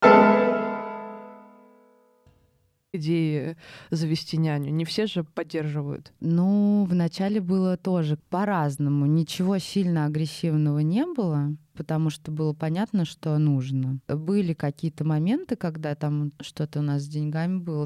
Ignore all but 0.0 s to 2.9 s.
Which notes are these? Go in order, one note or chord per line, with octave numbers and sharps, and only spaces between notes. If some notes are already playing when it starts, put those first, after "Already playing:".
G#3 B3 A4 E5 A5 F6